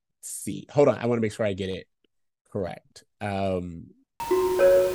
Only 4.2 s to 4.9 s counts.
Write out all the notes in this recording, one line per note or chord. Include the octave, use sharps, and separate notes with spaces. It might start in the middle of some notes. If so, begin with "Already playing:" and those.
Already playing: A#5
F#4
A#4 C#5